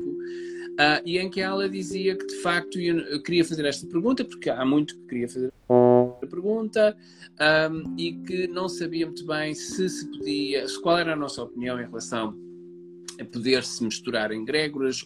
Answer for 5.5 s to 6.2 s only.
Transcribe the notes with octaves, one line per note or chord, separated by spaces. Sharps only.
B2